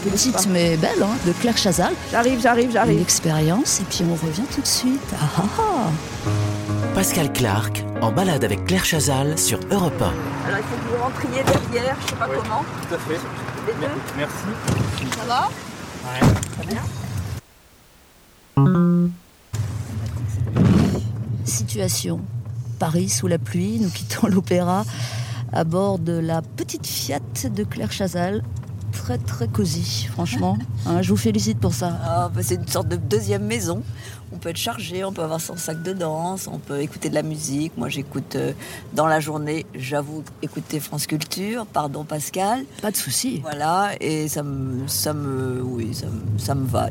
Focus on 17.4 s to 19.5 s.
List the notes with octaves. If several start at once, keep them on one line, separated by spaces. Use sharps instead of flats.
C#3
F#3
F3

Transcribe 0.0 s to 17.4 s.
Petite mais belle, hein, de Claire Chazal. J'arrive, j'arrive, Une j'arrive. expérience, et puis on revient tout de suite. Ah, ah, ah. Pascal Clark en balade avec Claire Chazal sur Europe 1. Alors il faut que vous rentriez derrière, je sais pas comment. Tout à fait. Merci. Ça va?